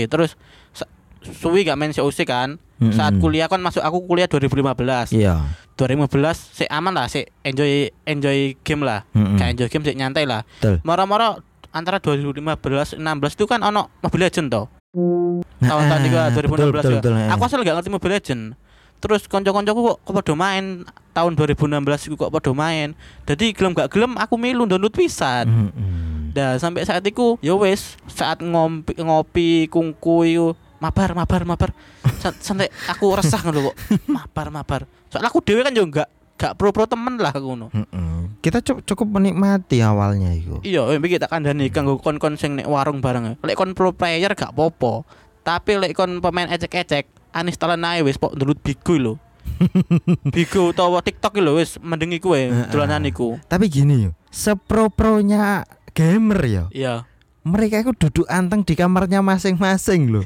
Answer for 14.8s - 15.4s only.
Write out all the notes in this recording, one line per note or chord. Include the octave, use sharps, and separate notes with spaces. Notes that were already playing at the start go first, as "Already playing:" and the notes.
F3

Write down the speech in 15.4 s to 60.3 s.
Tahun-tahun juga ah, 2016 betul, juga. betul, betul, eh. Aku asal gak ngerti Mobile Legend. Terus konco-koncoku kok kok pada main tahun 2016 iku kok pada main. Jadi gelem gak gelem aku milu download pisan. Mm-mm. Dah sampai saat itu ya wes saat ngopi ngopi kungku mabar mabar mabar. Sa- sampai aku resah ngono kok. Mabar mabar. Soalnya aku dewe kan juga gak gak pro pro temen lah aku ngono. Mm-mm. Kita cu- cukup menikmati awalnya itu. iya eh, iki tak kandhani kanggo kon-kon sing nek warung bareng. Lek kon pro player gak popo tapi lek kon pemain ecek-ecek uninstall ae wis pok download bigo lho. Bigo utawa TikTok lho wis mending iku wae dolanan iku. Tapi gini yo, sepro-pronya gamer yo, iya mereka itu duduk anteng di kamarnya masing-masing loh.